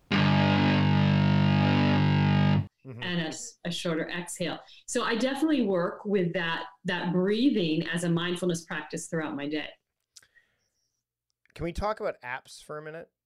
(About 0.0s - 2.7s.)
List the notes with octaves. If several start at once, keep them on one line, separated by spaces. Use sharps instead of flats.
G2 D3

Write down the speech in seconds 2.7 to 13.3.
Mm-hmm. and a, a, shorter exhale. So I definitely work with that that breathing as a mindfulness practice throughout my day. Can we talk about apps for a minute?